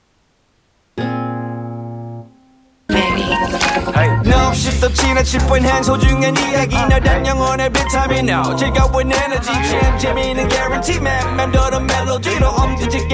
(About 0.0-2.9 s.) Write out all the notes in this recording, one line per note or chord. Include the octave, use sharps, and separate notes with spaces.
A#2 C4 G#4